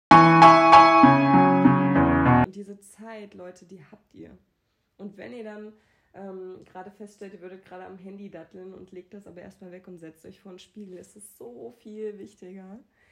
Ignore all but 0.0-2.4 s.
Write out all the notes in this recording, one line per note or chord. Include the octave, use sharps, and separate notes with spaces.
E3 G#5 C#6
E4 G#5 C#6
E4 G#5 C#6
C#3
F#3
C#3
E2
B2